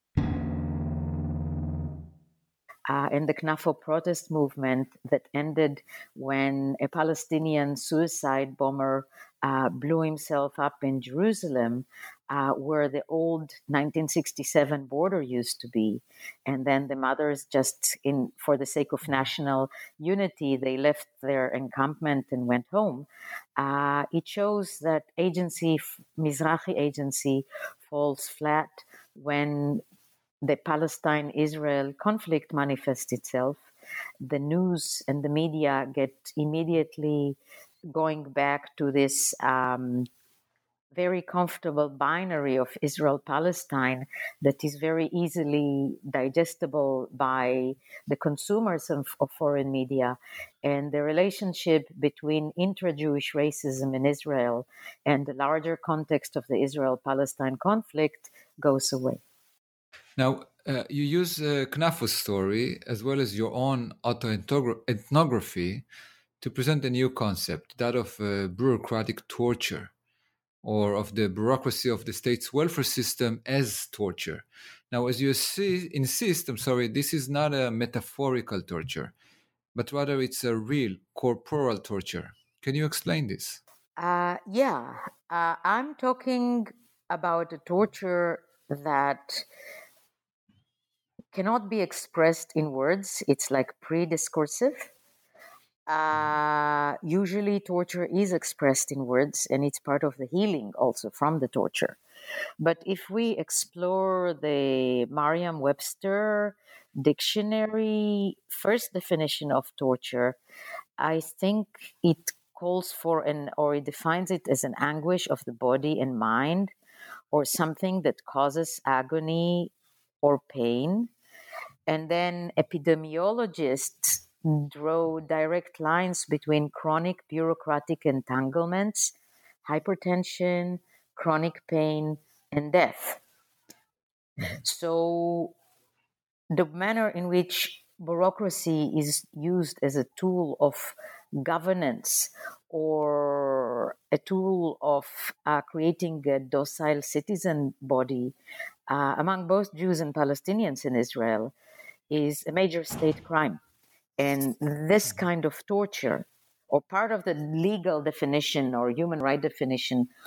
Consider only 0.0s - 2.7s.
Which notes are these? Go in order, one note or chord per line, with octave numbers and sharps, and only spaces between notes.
E2 D3 A#3 C#4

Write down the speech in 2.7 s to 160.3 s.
uh, and the KNAFO protest movement that ended when a Palestinian suicide bomber uh, blew himself up in Jerusalem, uh, where the old 1967 border used to be, and then the mothers just in for the sake of national unity they left their encampment and went home. Uh, it shows that agency, Mizrahi agency, falls flat when the Palestine Israel conflict manifests itself, the news and the media get immediately going back to this um, very comfortable binary of Israel Palestine that is very easily digestible by the consumers of, of foreign media. And the relationship between intra Jewish racism in Israel and the larger context of the Israel Palestine conflict goes away. Now, uh, you use uh, KNAFO's story as well as your own autoethnography to present a new concept, that of uh, bureaucratic torture, or of the bureaucracy of the state's welfare system as torture. Now, as you see, insist, I'm sorry, this is not a metaphorical torture, but rather it's a real corporal torture. Can you explain this? Uh, yeah, uh, I'm talking about a torture that cannot be expressed in words. It's like pre discursive. Uh, usually, torture is expressed in words, and it's part of the healing also from the torture. But if we explore the Merriam Webster dictionary first definition of torture, I think it calls for an, or it defines it as an anguish of the body and mind, or something that causes agony or pain and then epidemiologists draw direct lines between chronic bureaucratic entanglements, hypertension, chronic pain, and death. So, the manner in which bureaucracy is used as a tool of governance or a tool of uh, creating a docile citizen body uh, among both Jews and Palestinians in Israel is a major state crime. And this kind of torture, or part of the legal definition or human right definition